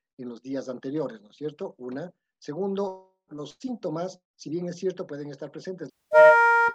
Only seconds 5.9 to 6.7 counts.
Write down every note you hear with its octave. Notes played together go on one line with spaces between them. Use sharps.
A#4 D#5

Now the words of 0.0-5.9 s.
en los días anteriores, ¿no es cierto? Una. Segundo, los síntomas, si bien es cierto, pueden estar presentes.